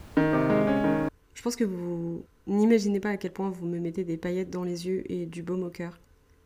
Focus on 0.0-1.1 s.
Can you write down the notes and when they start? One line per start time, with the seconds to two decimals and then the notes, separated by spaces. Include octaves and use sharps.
0.17 D#3
0.33 C3
0.50 G#3
0.67 C#4
0.84 D#3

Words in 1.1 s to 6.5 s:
Je pense que vous n'imaginez pas à quel point vous me mettez des paillettes dans les yeux et du baume au cœur.